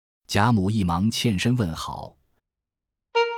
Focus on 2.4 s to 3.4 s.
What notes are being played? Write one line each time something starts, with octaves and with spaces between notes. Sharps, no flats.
A#4